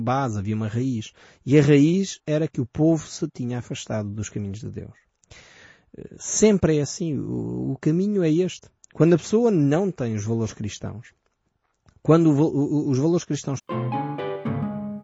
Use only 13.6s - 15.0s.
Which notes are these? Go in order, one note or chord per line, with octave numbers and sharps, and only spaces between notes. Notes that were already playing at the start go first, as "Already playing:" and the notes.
B2 A3 F4 C5
D3 C#4 G#5
G4 B4 D5
D2 G#2 C#3 A3 A#3
G#3